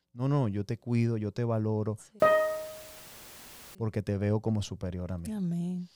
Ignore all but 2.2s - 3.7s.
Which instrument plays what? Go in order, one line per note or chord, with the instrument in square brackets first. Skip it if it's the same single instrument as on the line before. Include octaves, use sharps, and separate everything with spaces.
[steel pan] D#5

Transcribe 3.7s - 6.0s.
porque te veo como superior a mí. Amén.